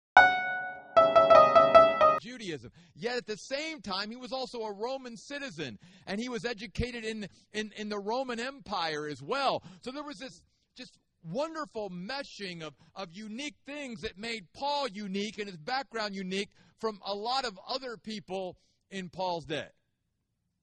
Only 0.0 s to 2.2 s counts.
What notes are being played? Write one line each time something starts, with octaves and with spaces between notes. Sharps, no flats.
F#5
E5
E5
E5
D#5
E5
E5
D#5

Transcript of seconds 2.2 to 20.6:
Judaism. Yet at the same time, he was also a Roman citizen, and he was educated in, in, in the Roman Empire as well. So there was this just wonderful meshing of, of unique things that made Paul unique and his background unique from a lot of other people in Paul's day.